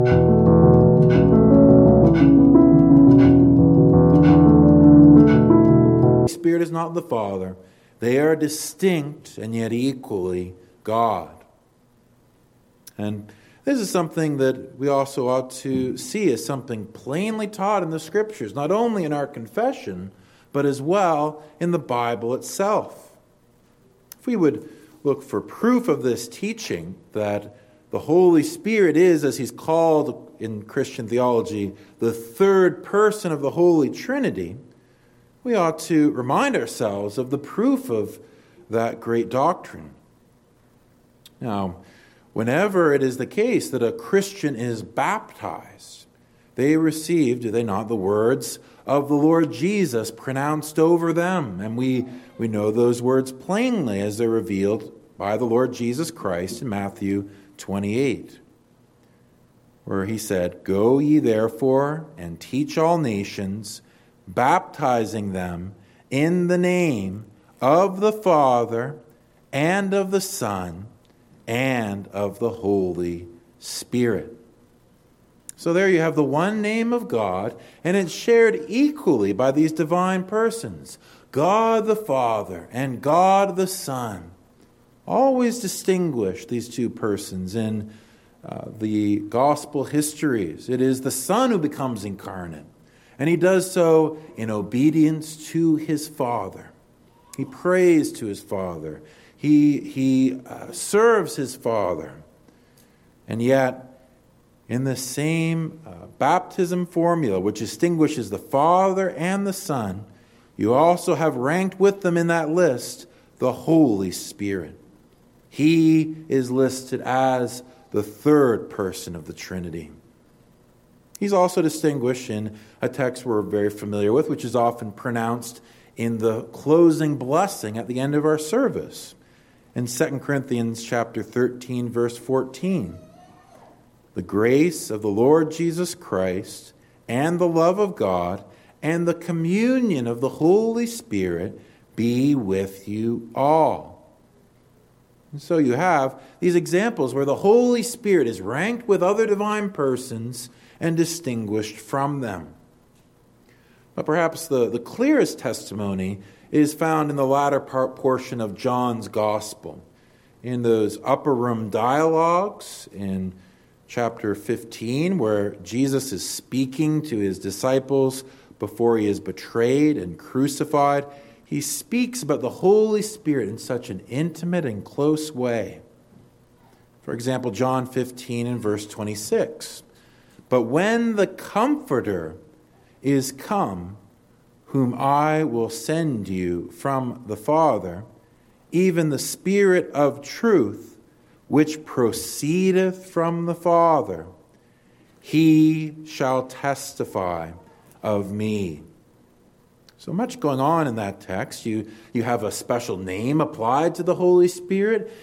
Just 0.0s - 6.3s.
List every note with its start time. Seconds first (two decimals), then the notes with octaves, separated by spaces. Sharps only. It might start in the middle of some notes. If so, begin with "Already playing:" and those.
Already playing: B2
0.11 E2
0.28 A3
0.46 E2
0.63 B2
0.81 E2
0.98 B2
1.15 C#2
1.32 A3
1.51 C#4
1.68 B2
1.85 C#2
2.02 E3
2.20 C#3
2.37 B3
2.55 E4
2.72 E3
2.90 C#3
3.07 B2
3.24 E2
3.41 F#3
3.58 E2
3.77 B2
3.93 E2
4.12 D3
4.28 E2
4.46 A3
4.63 D4
4.81 D3
4.99 E2
5.16 A3
5.33 B2
5.50 E4
5.68 B2
5.85 A3
6.03 B2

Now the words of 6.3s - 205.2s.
Spirit is not the Father. They are distinct and yet equally God. And this is something that we also ought to see as something plainly taught in the Scriptures, not only in our confession, but as well in the Bible itself. If we would look for proof of this teaching that the Holy Spirit is, as he's called in Christian theology the third person of the Holy Trinity, we ought to remind ourselves of the proof of that great doctrine. Now, whenever it is the case that a Christian is baptized, they receive, do they not, the words of the Lord Jesus pronounced over them. And we, we know those words plainly as they're revealed by the Lord Jesus Christ in Matthew 28 where he said, Go ye therefore and teach all nations, baptizing them in the name of the Father and of the Son and of the Holy Spirit. So there you have the one name of God, and it's shared equally by these divine persons God the Father and God the Son. Always distinguish these two persons in uh, the gospel histories. It is the Son who becomes incarnate, and he does so in obedience to his Father. He prays to his Father, he, he uh, serves his Father. And yet, in the same uh, baptism formula, which distinguishes the Father and the Son, you also have ranked with them in that list the Holy Spirit. He is listed as the third person of the Trinity. He's also distinguished in a text we're very familiar with, which is often pronounced in the closing blessing at the end of our service in 2 Corinthians chapter 13 verse 14. The grace of the Lord Jesus Christ and the love of God and the communion of the Holy Spirit be with you all. And so you have these examples where the Holy Spirit is ranked with other divine persons and distinguished from them. But perhaps the, the clearest testimony is found in the latter part portion of John's Gospel, in those upper room dialogues in chapter 15, where Jesus is speaking to his disciples before he is betrayed and crucified he speaks about the Holy Spirit in such an intimate and close way. For example, John 15 and verse 26. But when the Comforter is come, whom I will send you from the Father, even the Spirit of truth, which proceedeth from the Father, he shall testify of me. So much going on in that text. You, you have a special name applied to the Holy Spirit.